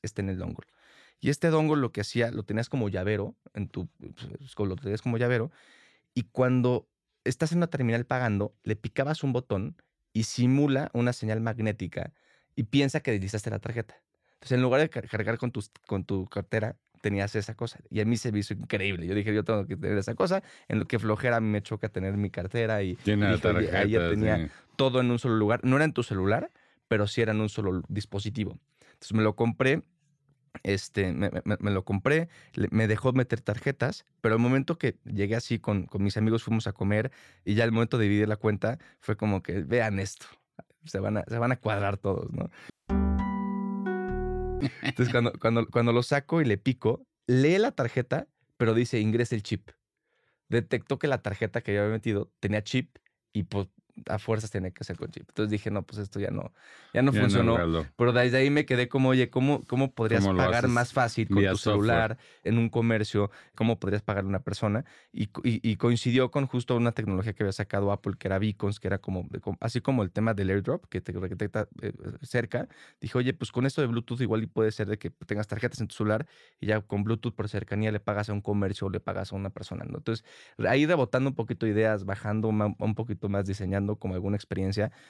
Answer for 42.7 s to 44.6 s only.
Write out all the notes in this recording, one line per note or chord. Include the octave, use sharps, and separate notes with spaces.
D2 G3 B3
A#3 B5
F#4
D#1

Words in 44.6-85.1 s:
Entonces cuando, cuando, cuando lo saco y le pico, lee la tarjeta, pero dice ingrese el chip. Detectó que la tarjeta que yo había metido tenía chip y pues a fuerzas tenía que hacer con chip. Entonces dije, no, pues esto ya no, ya no Ya funcionó. jaló. Pero desde ahí me quedé como, oye, ¿cómo, cómo podrías ¿Cómo pagar más fácil con tu celular en un comercio? ¿Cómo podrías pagar a una persona? Y, y- y coincidió con justo una tecnología que había sacado Apple, que era Beacons, que era como, así como el tema del airdrop, que te detecta eh, cerca. Dije, oye, pues con esto de Bluetooth igual y puede ser de que tengas tarjetas en tu celular y ya con Bluetooth por cercanía le pagas a un comercio o le pagas a una persona, ¿no? Entonces, ahí rebotando un poquito ideas, bajando un poquito más, diseñando como alguna experiencia,